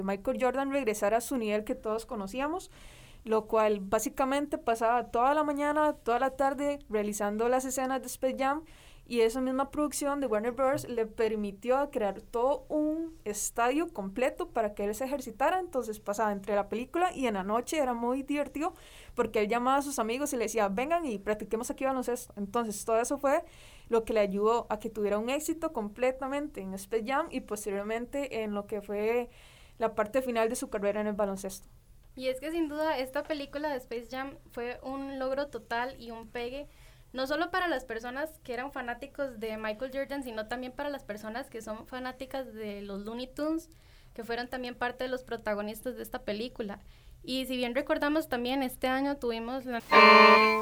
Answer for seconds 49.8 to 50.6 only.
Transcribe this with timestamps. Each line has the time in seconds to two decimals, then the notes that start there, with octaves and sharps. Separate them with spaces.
49.92 G#3 A3 D5 A#5 C6 C7 D7